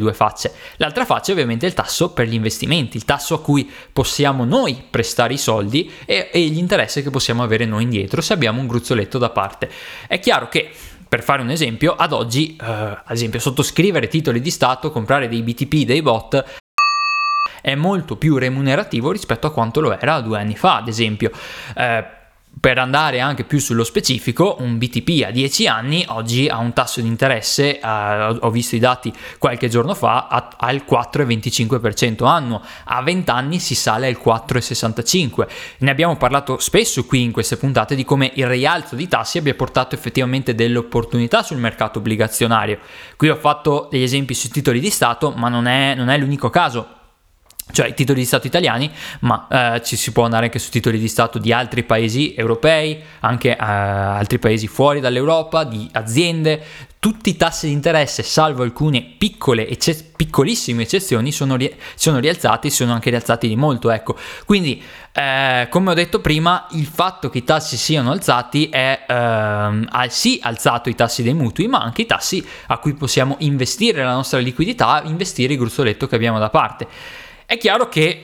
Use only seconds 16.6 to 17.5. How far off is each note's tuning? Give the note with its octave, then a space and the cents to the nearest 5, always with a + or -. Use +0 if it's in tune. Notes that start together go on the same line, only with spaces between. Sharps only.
D6 -10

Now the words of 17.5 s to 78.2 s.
è molto più remunerativo rispetto a quanto lo era due anni fa, ad esempio. Eh, per andare anche più sullo specifico, un BTP a 10 anni oggi ha un tasso di interesse, eh, ho visto i dati qualche giorno fa, al 4,25% annuo, a 20 anni si sale al 4,65%. Ne abbiamo parlato spesso qui in queste puntate di come il rialzo di tassi abbia portato effettivamente delle opportunità sul mercato obbligazionario. Qui ho fatto degli esempi sui titoli di Stato, ma non è, non è l'unico caso cioè titoli di Stato italiani, ma eh, ci si può andare anche su titoli di Stato di altri paesi europei, anche eh, altri paesi fuori dall'Europa, di aziende. Tutti i tassi di interesse, salvo alcune piccole, ecce- piccolissime eccezioni, sono, ri- sono rialzati, sono anche rialzati di molto. Ecco. Quindi, eh, come ho detto prima, il fatto che i tassi siano alzati è ehm, sì alzato i tassi dei mutui, ma anche i tassi a cui possiamo investire la nostra liquidità, investire il gruzzoletto che abbiamo da parte. È chiaro che